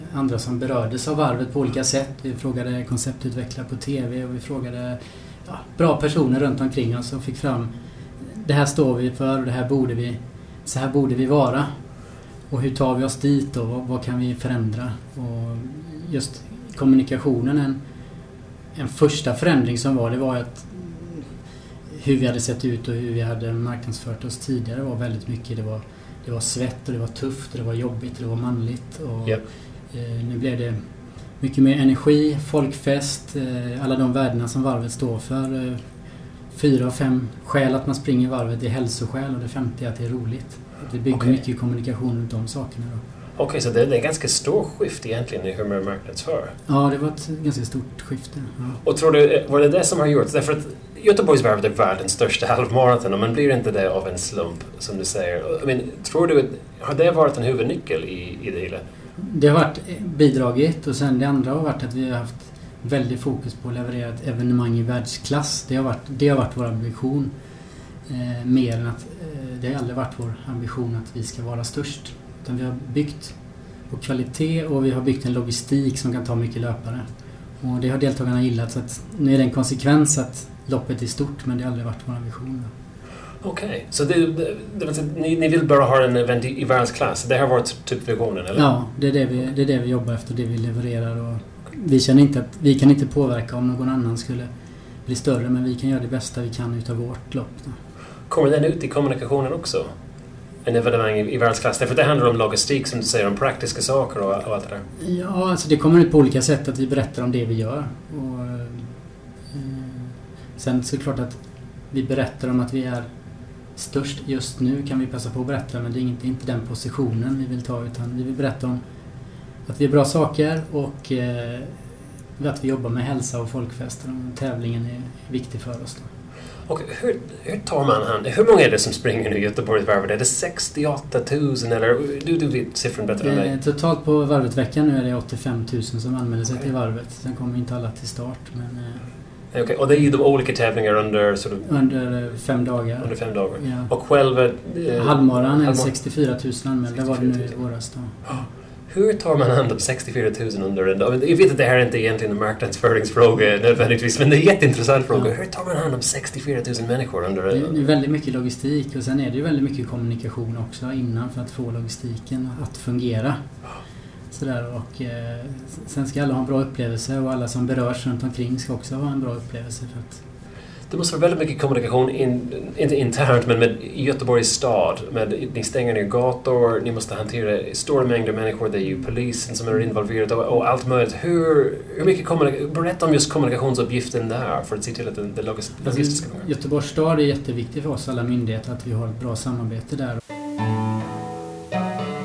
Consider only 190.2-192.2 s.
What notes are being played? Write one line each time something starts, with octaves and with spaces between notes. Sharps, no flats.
D4
A2 A4
E2
F#3 D#5
D3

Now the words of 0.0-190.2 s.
andra som berördes av varvet på olika sätt. Vi frågade konceptutvecklare på TV och vi frågade ja, bra personer runt omkring oss och fick fram det här står vi för och det här borde vi, så här borde vi vara. Och hur tar vi oss dit och vad, vad kan vi förändra? Och just kommunikationen, en, en första förändring som var, det var att hur vi hade sett ut och hur vi hade marknadsfört oss tidigare var väldigt mycket. Det var, det var svett och det var tufft och det var jobbigt och det var manligt. Och, Japp. eh, nu blev det mycket mer energi, folkfest, eh, alla de värdena som varvet står för. Eh, fyra av fem skäl att man springer varvet är hälsoskäl och det femte är att det är roligt. Det bygger Okej. mycket kommunikation runt de sakerna. Då. Okej, så det är en ganska stor skift egentligen i hur man marknadsför. Ja, det var ett ganska stort skifte. Ja. Och tror du, var det det som har gjort? Därför att Göteborgsvarvet är världens största halvmaraton och man blir inte det av en slump, som du säger. I mean, tror du har det varit en huvudnyckel i, i det hela? Det har varit bidragit och sen det andra har varit att vi har haft väldigt fokus på att leverera ett evenemang i världsklass. Det har varit, det har varit vår ambition. Eh, mer än att eh, det har aldrig varit vår ambition att vi ska vara störst. Utan vi har byggt på kvalitet och vi har byggt en logistik som kan ta mycket löpare. Och det har deltagarna gillat så att nu är det en konsekvens att loppet är stort men det har aldrig varit vår ambition. Okej, okay. så det, det, det, ni, ni vill bara ha en event i, i världsklass? Det har varit typ visionen, eller? Ja, det är det, vi, det är det vi jobbar efter, det vi levererar. Och vi känner inte att vi kan inte påverka om någon annan skulle bli större, men vi kan göra det bästa vi kan utav vårt lopp. Då. Kommer den ut i kommunikationen också? En evenemang i, i världsklass? Därför det handlar om logistik som du säger, om praktiska saker och, och allt det där. Ja, alltså det kommer ut på olika sätt att vi berättar om det vi gör. Och, eh, sen så är det klart att vi berättar om att vi är störst just nu kan vi passa på att berätta men det är inte, inte den positionen vi vill ta utan vi vill berätta om att vi är bra saker och eh, att vi jobbar med hälsa och folkfester. Och tävlingen är viktig för oss. Då. Och hur, hur tar man hand Hur många är det som springer nu i Göteborgsvarvet? Är det 68 000 eller? Du, du vet siffran bättre än mig. Eh, totalt på Varvet-veckan nu är det 85 000 som anmäler sig okay. till varvet. Sen kommer inte alla till start. Men, eh, okay. och det är ju de olika tävlingar under... Sort of, under fem dagar. Under fem dagar. Ja. Och själva... Eh, Halvmaran är 64 000 anmälda var det nu i våras då. Hur tar man hand om 64 000 under en dag? Jag vet att det här är inte egentligen en marknadsföringsfråga nödvändigtvis, men det är en jätteintressant fråga. Hur tar man hand om 64 000 människor under en dag? Det är väldigt mycket logistik och sen är det ju väldigt mycket kommunikation också innan för att få logistiken att fungera. Sådär, och, eh, sen ska alla ha en bra upplevelse och alla som berörs runt omkring ska också ha en bra upplevelse. För att, det måste vara väldigt mycket kommunikation, in, inte internt men med Göteborgs stad. Med, ni stänger ner gator, ni måste hantera stora mängder människor, det är ju polisen som är involverad och, och allt möjligt. Hur, hur mycket berätta om just kommunikationsuppgiften där för att se till att det, det alltså, logistiska fungerar. Göteborgs stad är jätteviktigt för oss alla myndigheter att vi har ett bra samarbete där